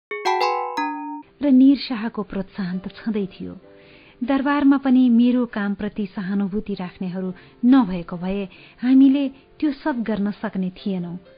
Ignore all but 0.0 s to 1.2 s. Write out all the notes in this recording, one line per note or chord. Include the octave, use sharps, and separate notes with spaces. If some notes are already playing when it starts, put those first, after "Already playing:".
G#4
F#4 F#5 G5 A5 B5
B4 G#5 B5 C6
D4 A#5